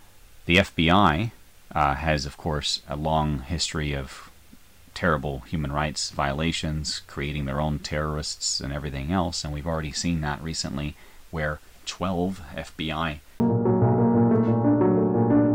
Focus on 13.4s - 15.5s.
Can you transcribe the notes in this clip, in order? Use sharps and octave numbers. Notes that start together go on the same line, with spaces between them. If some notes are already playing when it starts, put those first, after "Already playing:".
Already playing: B1 F#3 A#3
A#2
F#3
B1
A#3
A#2
A3
A#2
D4
F#3
A3
A#2
D4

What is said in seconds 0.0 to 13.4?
the FBI uh, has, of course, a long history of terrible human rights violations, creating their own terrorists and everything else, and we've already seen that recently where 12 FBI